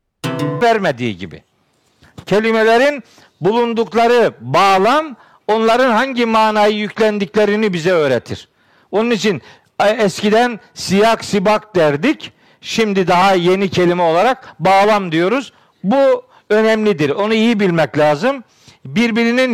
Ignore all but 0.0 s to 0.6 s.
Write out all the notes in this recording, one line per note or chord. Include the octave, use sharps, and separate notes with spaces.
C3 E3
D3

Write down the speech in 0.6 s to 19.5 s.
vermediği gibi. Kelimelerin bulundukları bağlam onların hangi manayı yüklendiklerini bize öğretir. Onun için e, eskiden siyak sibak derdik. Şimdi daha yeni kelime olarak bağlam diyoruz. Bu önemlidir. Onu iyi bilmek lazım. Birbirinin